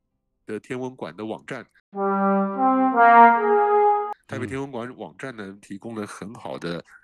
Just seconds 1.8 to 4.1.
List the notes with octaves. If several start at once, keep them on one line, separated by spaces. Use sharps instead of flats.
G3
C4
A#3
G#4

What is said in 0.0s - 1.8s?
的天文馆的网站，